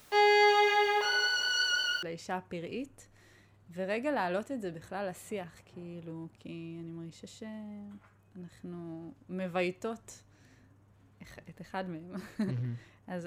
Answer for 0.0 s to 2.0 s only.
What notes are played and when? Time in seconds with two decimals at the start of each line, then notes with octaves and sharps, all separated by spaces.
0.12 G#4
1.03 F#6